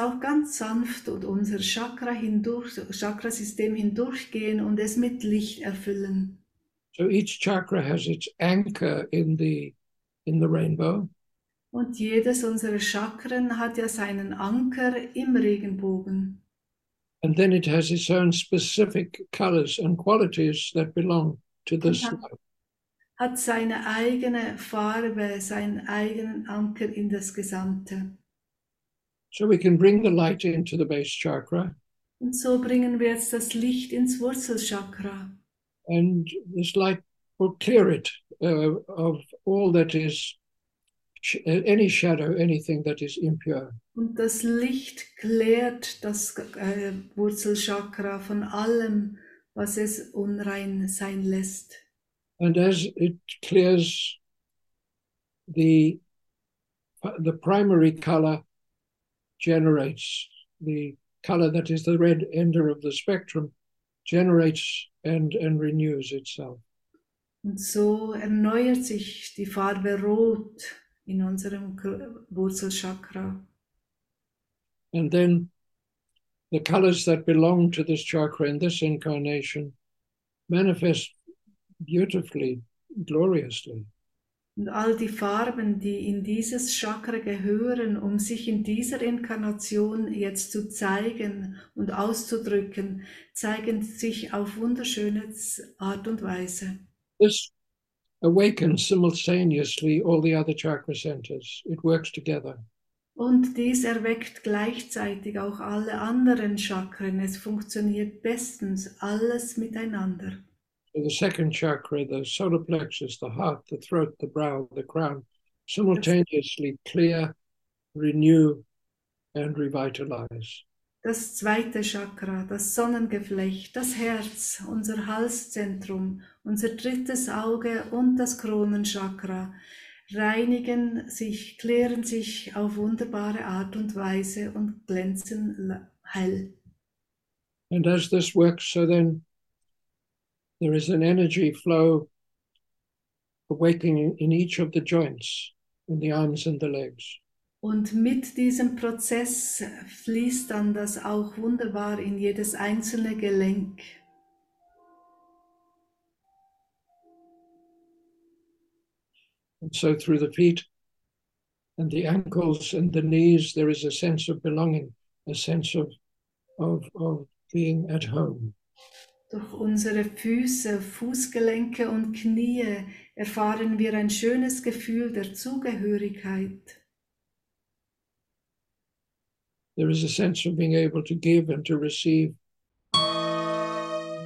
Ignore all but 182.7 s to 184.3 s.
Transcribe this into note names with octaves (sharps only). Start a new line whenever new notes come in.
E3 A3 D#5 C#6